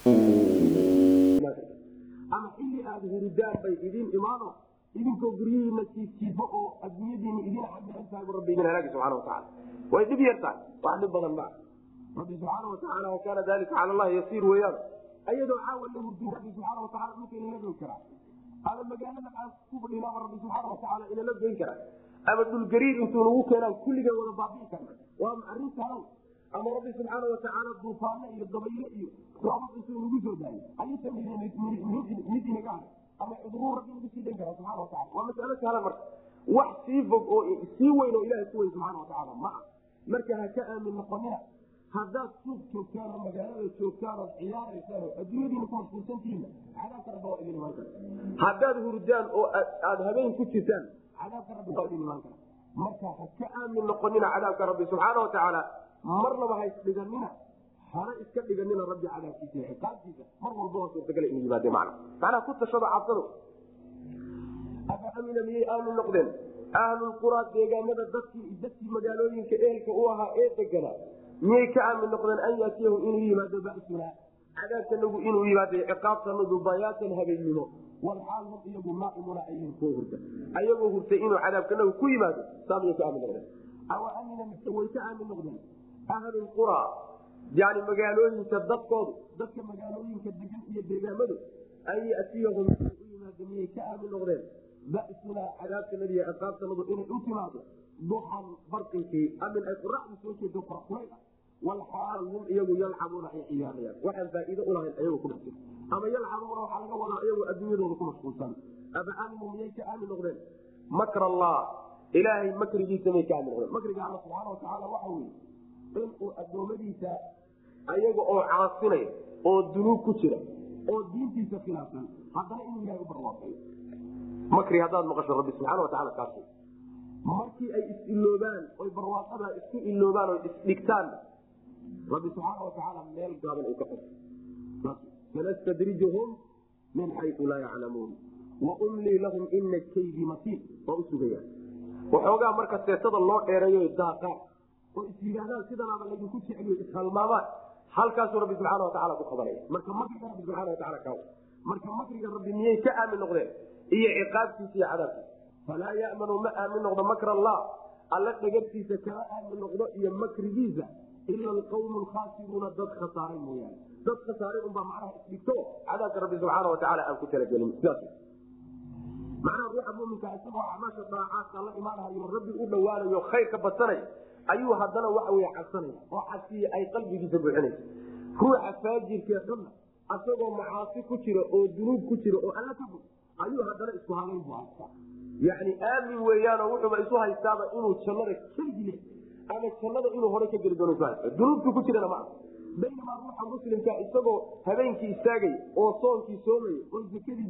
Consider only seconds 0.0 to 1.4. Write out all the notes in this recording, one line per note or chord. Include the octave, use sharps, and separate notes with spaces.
B2
A2
G#2
F#2
E2
E2
F#2